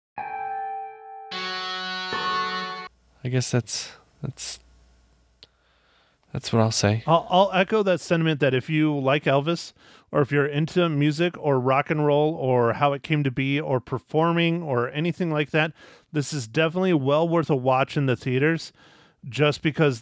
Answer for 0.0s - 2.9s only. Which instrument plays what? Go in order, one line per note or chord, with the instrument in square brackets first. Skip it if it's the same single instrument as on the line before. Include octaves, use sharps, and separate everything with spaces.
[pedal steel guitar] A4 G5 G#5
[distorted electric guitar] F#3 [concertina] F#4
[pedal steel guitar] A4 C#6 D#6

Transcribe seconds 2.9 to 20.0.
I guess that's that's that's what I'll say. I'll, I'll echo that sentiment that if you like Elvis, or if you're into music or rock and roll or how it came to be or performing or anything like that, this is definitely well worth a watch in the theaters just because